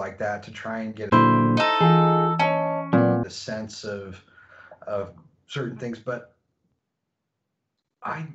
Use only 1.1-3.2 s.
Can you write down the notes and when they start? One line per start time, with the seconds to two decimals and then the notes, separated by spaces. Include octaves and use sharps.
1.12 A#2 D3 F#3 E4 C5
1.57 D#4 A4
1.81 E3 F4 G#4
2.39 C#4 C#5 D#5 A5
2.93 A#2 F#3 B3 C4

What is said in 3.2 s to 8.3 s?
a sense of of certain things but i